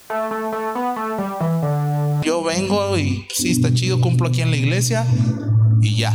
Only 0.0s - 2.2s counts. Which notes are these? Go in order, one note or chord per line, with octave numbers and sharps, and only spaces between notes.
A3
A3
A3
B3
A3
G3
E3
D3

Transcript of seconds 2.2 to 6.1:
Yo vengo y sí, está chido, cumplo aquí en la iglesia y ya.